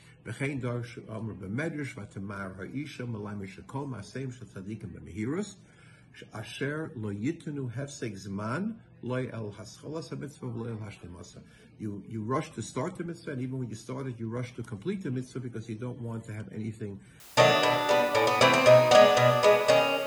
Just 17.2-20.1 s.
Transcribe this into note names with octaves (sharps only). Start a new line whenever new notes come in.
D#3 F#3 A3 D4
B2
G3 B3
A2 C#4
B3
E3 A3 C4
C4
B2 D#4
G#3 B3 D4
B2
G#3 B3
D#3 C#4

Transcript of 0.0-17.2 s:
B'chein darsh Amr b'medrash v'tamar ha'isha shel tzadikim b'mehirus asher lo yitenu hefsek zman loy el hascholas ha'mitzvah v'lo el. You you rush to start the mitzvah, and even when you start it, you rush to complete the mitzvah because you don't want to have anything